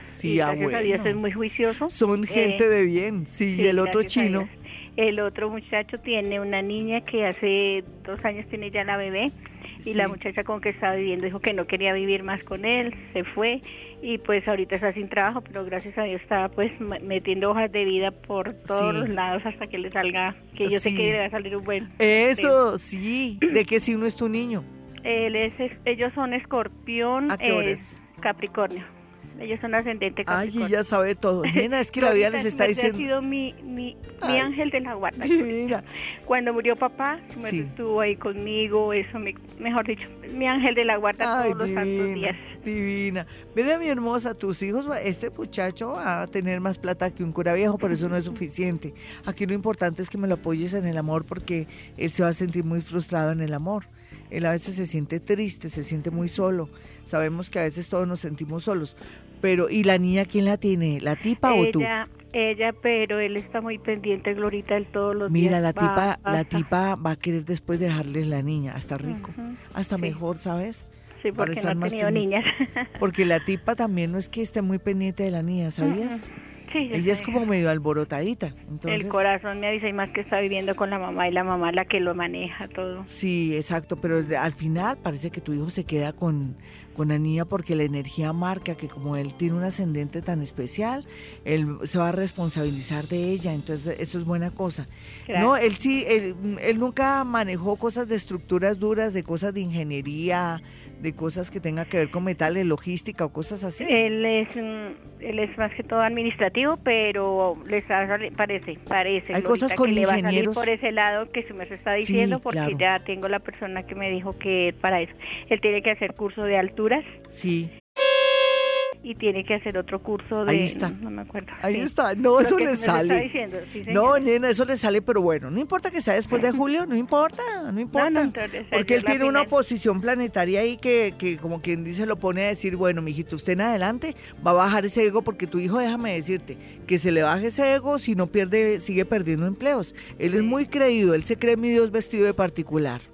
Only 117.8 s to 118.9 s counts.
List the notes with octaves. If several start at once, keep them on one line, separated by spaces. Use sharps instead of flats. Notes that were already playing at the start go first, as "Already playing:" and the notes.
C5 C#5